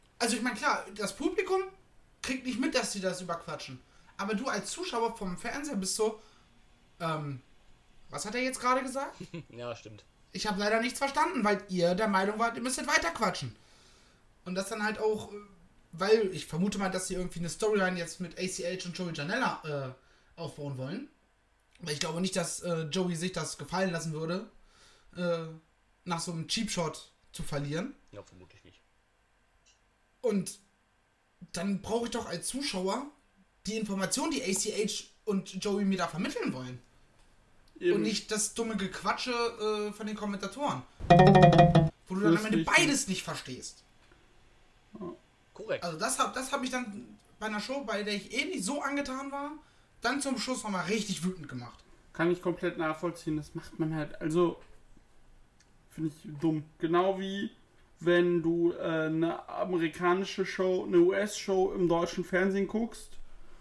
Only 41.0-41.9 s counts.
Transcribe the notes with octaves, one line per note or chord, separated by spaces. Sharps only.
F3
F#3
G3
F#3
F3
E3
F3
E3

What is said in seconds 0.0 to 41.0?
also ich meine, klar, das Publikum kriegt nicht mit, dass sie das überquatschen. Aber du als Zuschauer vom Fernseher bist so, ähm, was hat er jetzt gerade gesagt? ja, stimmt. Ich habe leider nichts verstanden, weil ihr der Meinung wart, ihr müsstet weiter quatschen. Und das dann halt auch, weil ich vermute mal, dass sie irgendwie eine Storyline jetzt mit ACH und Joey Janella äh, aufbauen wollen. Weil ich glaube nicht, dass äh, Joey sich das gefallen lassen würde, äh, nach so einem Cheap Shot zu verlieren. Ja, vermutlich nicht. Und dann brauche ich doch als Zuschauer die Information, die ACH und Joey mir da vermitteln wollen. Eben. Und nicht das dumme Gequatsche äh, von den Kommentatoren.